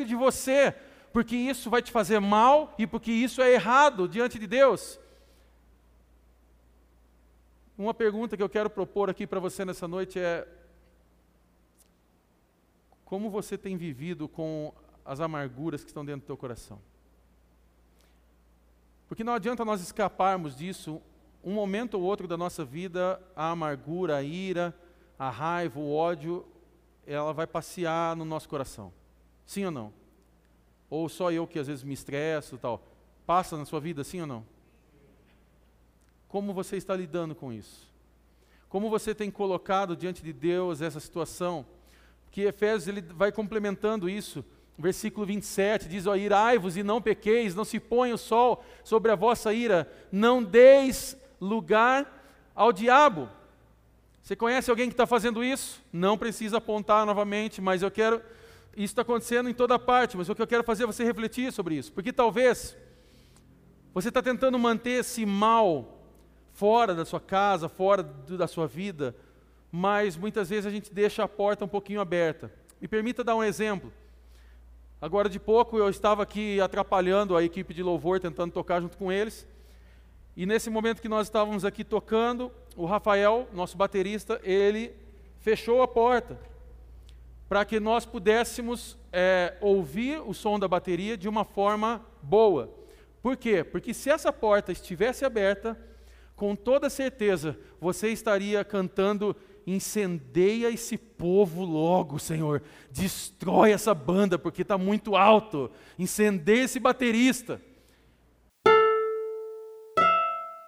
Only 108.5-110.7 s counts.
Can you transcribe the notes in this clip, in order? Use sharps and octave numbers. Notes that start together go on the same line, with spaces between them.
A4 F5
E5 F5